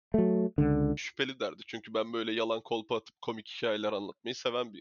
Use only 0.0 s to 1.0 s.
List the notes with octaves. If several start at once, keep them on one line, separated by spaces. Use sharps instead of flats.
F#3 A3
C#2 D3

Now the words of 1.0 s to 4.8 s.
şüpheli derdi. Çünkü ben böyle yalan kolpa atıp komik hikayeler anlatmayı seven bir